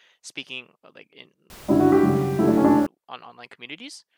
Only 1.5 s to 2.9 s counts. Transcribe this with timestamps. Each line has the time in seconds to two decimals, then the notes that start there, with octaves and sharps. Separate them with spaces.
1.68 G2 D3 G3 E4
1.80 F#4
1.92 G4
2.03 F#2 C#3 G3
2.39 F#2 D3 A3 E4
2.48 D4
2.57 C#4
2.65 D4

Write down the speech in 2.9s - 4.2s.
on online communities.